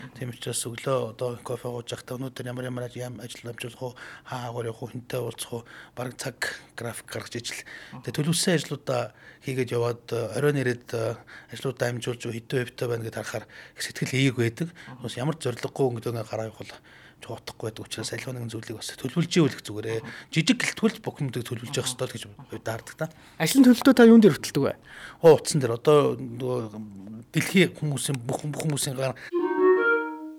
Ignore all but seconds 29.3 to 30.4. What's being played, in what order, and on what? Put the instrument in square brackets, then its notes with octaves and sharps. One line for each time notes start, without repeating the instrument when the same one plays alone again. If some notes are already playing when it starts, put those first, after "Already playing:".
[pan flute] F4
[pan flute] D#4 [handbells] F#4
[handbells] D#4 [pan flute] F#4
[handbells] D#4 [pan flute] A#4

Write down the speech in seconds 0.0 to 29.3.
Тийм учраас өглөө одоо кофе ууж явахдаа өнөөдөр ямар ямар ажил амжуулах уу, хаагаар явах уу, хинтээ уулзах уу, баг цаг график гаргаж ижил. Тэгээ төлөвлөсөн ажлуудаа хийгээд яваад оройн ирээд ажлуудаа амжуулж хэдэн хувьтай байна гэдээ харахаар их сэтгэл ээг байдаг. Бас ямар зориггүй өнгөдөө гараа явах чуудахгүй байдаг учраас аливаа нэгэн зүйлийг бас төлөвлөж ивэл их зүгээрээ жижиг гэлтгүүл бүх юмдыг төлөвлөж явах л гэж хувьдаардаг та. Ажлын төлөлтөө та юун дээр хөтэлдэг вэ? Оо утсан дээр одоо нөгөө дэлхийн хүмүүсийн бүх хүмүүсийн гар